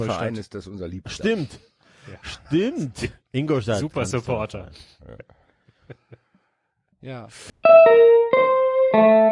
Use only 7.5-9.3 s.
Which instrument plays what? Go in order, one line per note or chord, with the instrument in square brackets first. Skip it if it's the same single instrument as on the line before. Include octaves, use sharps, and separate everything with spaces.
[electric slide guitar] E5
A#4
C5
A3